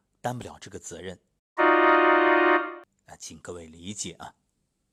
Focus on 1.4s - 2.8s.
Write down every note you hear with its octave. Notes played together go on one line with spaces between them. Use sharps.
D#4 F4 F#4 D5 D#5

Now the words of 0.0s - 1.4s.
担不了这个责任